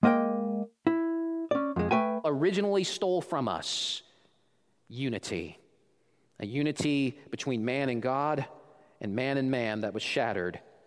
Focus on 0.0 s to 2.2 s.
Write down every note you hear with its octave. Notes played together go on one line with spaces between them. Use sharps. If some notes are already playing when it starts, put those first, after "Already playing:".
G#3 A#3 D#5 F5 G5
E4
C#4 D5
F2 G#3
A3 B4 G5 G#5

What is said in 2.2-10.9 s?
originally stole from us unity a unity between man and God and man and man that was shattered